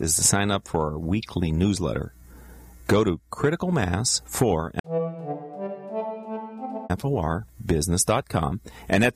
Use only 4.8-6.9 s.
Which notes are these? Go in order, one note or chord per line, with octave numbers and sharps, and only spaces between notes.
E3
D3
G3
A3
A3
C4
A3